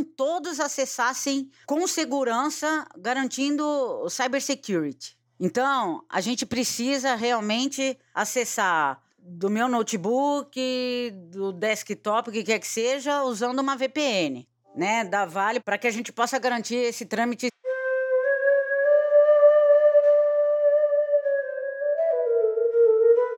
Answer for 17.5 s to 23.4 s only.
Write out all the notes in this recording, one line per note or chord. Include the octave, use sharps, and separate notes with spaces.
C5
C#5
D5
D5
C#5
C5
C#5
D5
E5
B4
A#4
A4
A#4
A#4
A4
A#4
B4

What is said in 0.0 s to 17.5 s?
todos acessassem com segurança, garantindo cybersecurity. Então, a gente precisa realmente acessar do meu notebook, do desktop, o que quer que seja, usando uma VPN né, da Vale para que a gente possa garantir esse trâmite